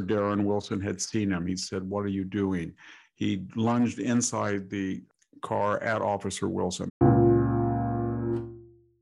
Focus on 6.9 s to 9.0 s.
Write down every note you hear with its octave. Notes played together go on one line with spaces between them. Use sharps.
C#2 A#2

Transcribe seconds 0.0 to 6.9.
Darren Wilson had seen him. He said, What are you doing? He lunged inside the car at Officer Wilson.